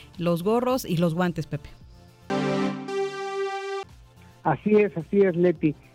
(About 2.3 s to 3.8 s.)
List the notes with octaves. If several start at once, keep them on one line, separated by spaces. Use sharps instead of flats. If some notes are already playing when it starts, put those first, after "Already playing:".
Already playing: D3 G3 C4 G4
G4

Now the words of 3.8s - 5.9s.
Así es, así es, Leti.